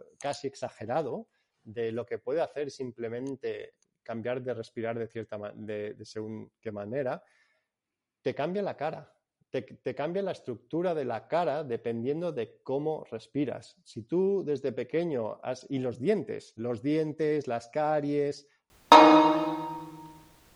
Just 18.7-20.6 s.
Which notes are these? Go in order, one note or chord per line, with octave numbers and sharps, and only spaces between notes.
D#3 E3 D#4